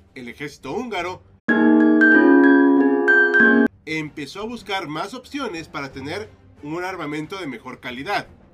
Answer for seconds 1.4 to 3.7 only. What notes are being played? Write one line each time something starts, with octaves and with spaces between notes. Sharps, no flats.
A#3 D#4 G#4 G#6
G#6
G6
C#4 F4 G#4 G#6
G#6
C4 F4 G#4
G6
G6
A#3 C#4 G#4 G#6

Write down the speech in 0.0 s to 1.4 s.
el ejército húngaro,